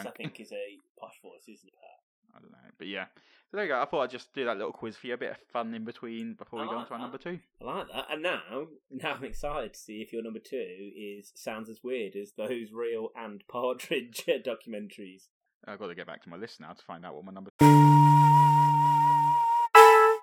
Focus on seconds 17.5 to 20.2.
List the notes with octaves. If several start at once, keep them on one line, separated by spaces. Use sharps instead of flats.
D3 A#5
A4 G#5 B5 E6